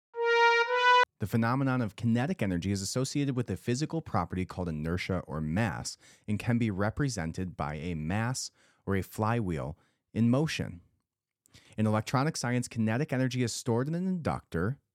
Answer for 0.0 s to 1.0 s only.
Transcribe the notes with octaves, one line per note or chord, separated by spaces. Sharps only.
A#4
B4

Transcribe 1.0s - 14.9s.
the phenomenon of kinetic energy is associated with a physical property called inertia or mass and can be represented by a mass or a flywheel in motion. In electronic science, kinetic energy is stored in an inductor